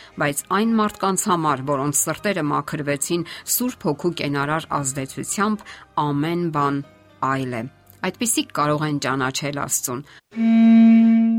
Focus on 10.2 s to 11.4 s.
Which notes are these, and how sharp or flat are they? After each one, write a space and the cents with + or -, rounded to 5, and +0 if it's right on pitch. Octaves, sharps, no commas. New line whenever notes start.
A#3 -45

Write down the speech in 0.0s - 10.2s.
բայց այն մարդկանց համար, որոնց սրտերը մաքրվեցին Սուրբ Հոգու կենարար ազդեցությամբ, ամեն բան այլ է այդպիսիք կարող են ճանաչել Աստծուն։